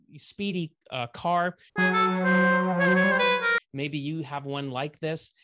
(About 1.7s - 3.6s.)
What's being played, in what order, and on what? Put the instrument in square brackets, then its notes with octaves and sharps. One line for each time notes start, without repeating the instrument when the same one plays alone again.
[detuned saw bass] F#3 [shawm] G#4
[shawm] A4
C5
[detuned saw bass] F3
[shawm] C#5
[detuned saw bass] F#3 [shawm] C5
[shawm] C#5
[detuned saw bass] G3
[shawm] C5
B4
A#4